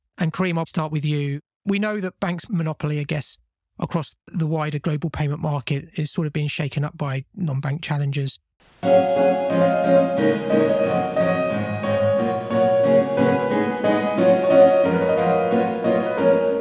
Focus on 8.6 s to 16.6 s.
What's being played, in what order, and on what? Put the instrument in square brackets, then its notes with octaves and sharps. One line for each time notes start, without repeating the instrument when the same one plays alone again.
[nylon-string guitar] F#3 C#4 G#4 [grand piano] F5
[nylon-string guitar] F#3 C#4 G#4
[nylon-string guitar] F3 G#3 C#4 [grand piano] D#5
[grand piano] F5
D#5
[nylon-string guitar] F3 G#3 C#4
D#2 C#3 G#3 D#4 A#4
[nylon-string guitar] D#2 C#3 G#3 D#4 A#4 [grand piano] D#5
[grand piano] C#5
D#5
[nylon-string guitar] F2 C#3 F#3
[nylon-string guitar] F2 C#3 F#3 [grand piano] D#5
[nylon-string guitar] G#2 D#3 G#3
[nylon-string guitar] G#2 D#3 G#3 [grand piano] C#5
[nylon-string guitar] B2 F#3 A#3 F4
[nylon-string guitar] B2 F#3 A#3 F4 [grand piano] C#5
[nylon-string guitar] C#3 F#3 A#3 C#4 G#4
[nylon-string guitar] C#3 F#3 A#3 C#4 G#4 [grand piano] B4
[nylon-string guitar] G#3 B3 D#4 G#4
[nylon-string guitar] G#3 B3 D#4 G#4 [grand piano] D#5
[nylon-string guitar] F#3 C#4 F4
[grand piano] C#5
[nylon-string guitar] F#3 C#4 F4 [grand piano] D#5
[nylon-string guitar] F#2 F3 G#3 [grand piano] A#4
[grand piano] B4
C#5
D#5
[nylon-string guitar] F#2 F3 G#3 [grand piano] F5
[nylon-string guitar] F#3 A#3 F4 B4
[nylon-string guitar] F#3 A#3 F4 B4 [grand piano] D#5
[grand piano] C#5
B4
[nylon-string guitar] F#2 F3 G#3 C#4 [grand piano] A#4